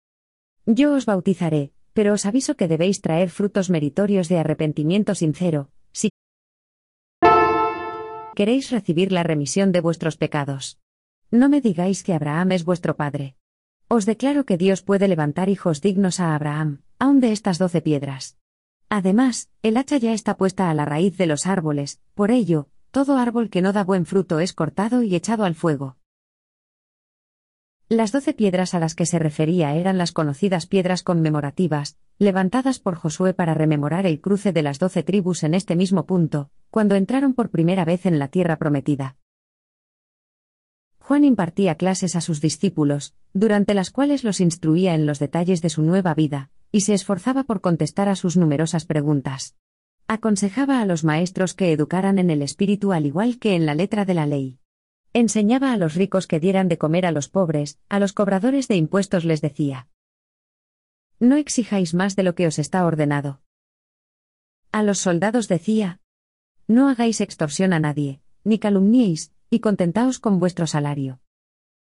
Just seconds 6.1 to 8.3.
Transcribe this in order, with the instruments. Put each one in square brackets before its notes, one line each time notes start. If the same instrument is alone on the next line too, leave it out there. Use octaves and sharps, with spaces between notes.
[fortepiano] F4 A4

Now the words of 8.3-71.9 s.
queréis recibir la remisión de vuestros pecados. No me digáis que Abraham es vuestro padre. Os declaro que Dios puede levantar hijos dignos a Abraham, aun de estas doce piedras. Además, el hacha ya está puesta a la raíz de los árboles, por ello, todo árbol que no da buen fruto es cortado y echado al fuego. Las doce piedras a las que se refería eran las conocidas piedras conmemorativas, levantadas por Josué para rememorar el cruce de las doce tribus en este mismo punto, cuando entraron por primera vez en la tierra prometida. Juan impartía clases a sus discípulos, durante las cuales los instruía en los detalles de su nueva vida, y se esforzaba por contestar a sus numerosas preguntas. Aconsejaba a los maestros que educaran en el espíritu al igual que en la letra de la ley. Enseñaba a los ricos que dieran de comer a los pobres, a los cobradores de impuestos les decía. No exijáis más de lo que os está ordenado. A los soldados decía. No hagáis extorsión a nadie, ni calumniéis, y contentaos con vuestro salario.